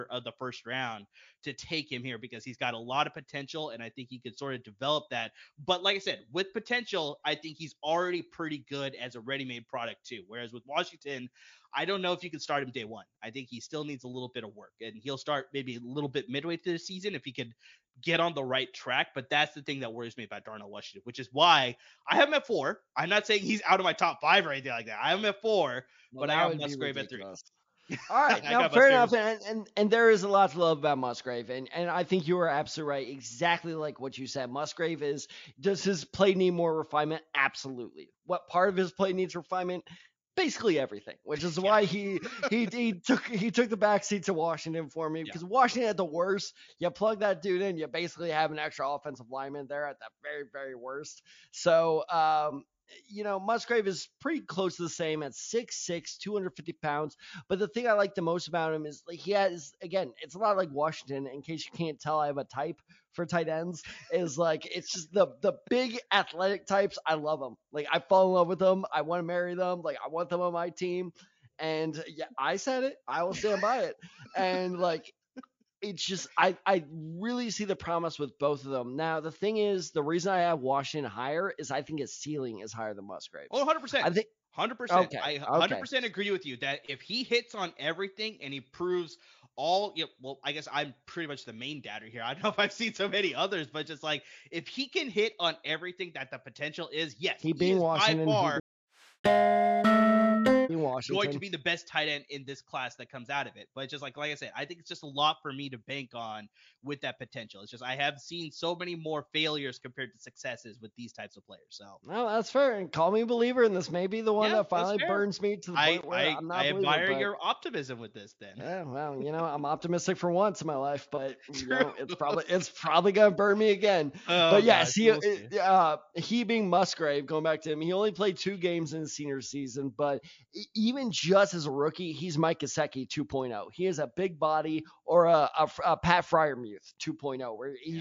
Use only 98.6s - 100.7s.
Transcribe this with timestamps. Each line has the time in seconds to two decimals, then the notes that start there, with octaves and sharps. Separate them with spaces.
99.25 G#3 F5
99.84 A3 E5 E6 A#6
100.46 C4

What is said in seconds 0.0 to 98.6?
of the first round to take him here because he's got a lot of potential and I think he could sort of develop that. But like I said, with potential, I think he's already pretty good as a ready made product too. Whereas with Washington, I don't know if you can start him day one. I think he still needs a little bit of work, and he'll start maybe a little bit midway through the season if he could get on the right track. But that's the thing that worries me about Darnell Washington, which is why I have him at four. I'm not saying he's out of my top five or anything like that. I have him at four, Well, but I got Musgrave at three. All right, now fair enough, and, and and there is a lot to love about Musgrave, and and I think you are absolutely right, exactly like what you said. Musgrave is does his play need more refinement? Absolutely. What part of his play needs refinement? Basically everything, which is why he he he took he took the backseat to Washington for me because Washington at the worst, you plug that dude in, you basically have an extra offensive lineman there at the very very worst. So um, you know, Musgrave is pretty close to the same at 6'6, 250 pounds. But the thing I like the most about him is like he has again, it's a lot like Washington. In case you can't tell, I have a type for tight ends. Is like it's just the the big athletic types. I love them. Like I fall in love with them. I want to marry them. Like I want them on my team. And yeah, I said it. I will stand by it. And like it's just I I really see the promise with both of them. Now the thing is, the reason I have Washington higher is I think his ceiling is higher than Musgrave. Oh, 100 percent. I think Hundred percent. Okay, I okay. hundred percent agree with you that if he hits on everything and he proves all, you know, well, I guess I'm pretty much the main doubter here. I don't know if I've seen so many others, but just like if he can hit on everything that the potential is, yes, he being is Washington, by he far